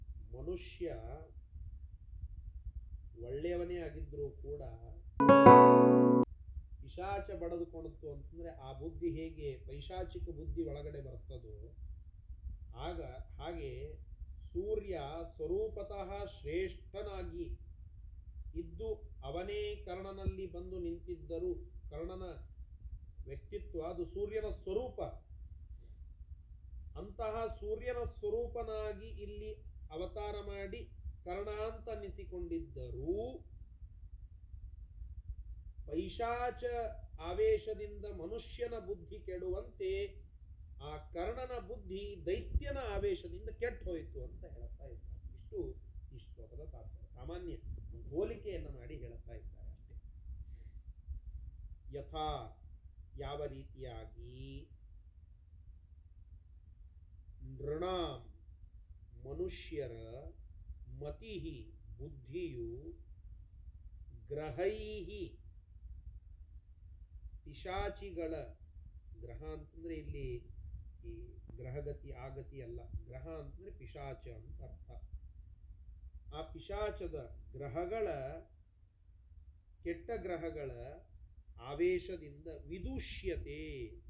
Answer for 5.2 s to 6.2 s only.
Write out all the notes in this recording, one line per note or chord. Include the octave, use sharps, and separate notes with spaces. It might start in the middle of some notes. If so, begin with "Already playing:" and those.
Already playing: C#3 A3 B4
C#4
B2 A3 B3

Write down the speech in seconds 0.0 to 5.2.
ಮನುಷ್ಯ ಒಳ್ಳೆಯವನೇ ಆಗಿದ್ರೂ ಕೂಡ